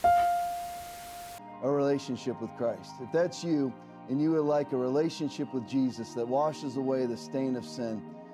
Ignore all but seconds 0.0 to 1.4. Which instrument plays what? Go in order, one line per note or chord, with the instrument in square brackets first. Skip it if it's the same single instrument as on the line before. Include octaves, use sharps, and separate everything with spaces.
[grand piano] F5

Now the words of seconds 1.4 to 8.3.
a relationship with Christ. If that's you and you would like a relationship with Jesus that washes away the stain of sin,